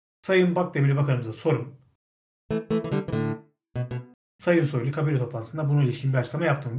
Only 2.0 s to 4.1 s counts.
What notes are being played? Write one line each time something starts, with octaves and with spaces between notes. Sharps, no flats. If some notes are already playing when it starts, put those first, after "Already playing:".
E3 A3
E3 A3
E3
D3 G3
E3
A2 D3
B2
B2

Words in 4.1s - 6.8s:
Sayın Soylu kabine toplantısında buna ilişkin bir açıklama yaptı mı?